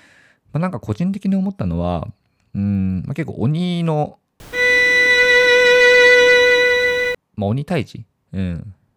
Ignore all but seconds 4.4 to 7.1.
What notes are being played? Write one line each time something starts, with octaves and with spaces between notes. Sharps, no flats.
B4 B6